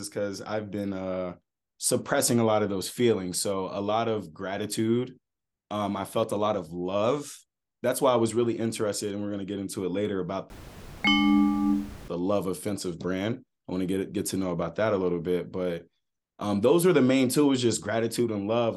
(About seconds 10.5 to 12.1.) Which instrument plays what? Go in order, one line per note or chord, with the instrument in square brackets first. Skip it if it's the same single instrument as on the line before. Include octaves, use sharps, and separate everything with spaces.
[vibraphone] G#3 D4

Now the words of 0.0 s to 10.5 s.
Is because I've been uh suppressing a lot of those feelings. So a lot of gratitude. Um, I felt a lot of love that's why I was really interested, and we're going to get into it later about